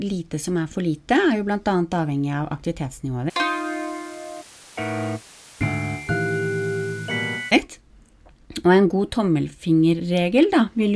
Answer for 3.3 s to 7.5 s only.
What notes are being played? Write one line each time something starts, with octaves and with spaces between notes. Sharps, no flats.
D#4 F4
A2 D#4 A#4 B4 E5 F#5
D2 G#2 D3 C7 D7
A2 D#3 E3 G4 F5 F#6
B2 G3 A#3 B6 C#7 F#7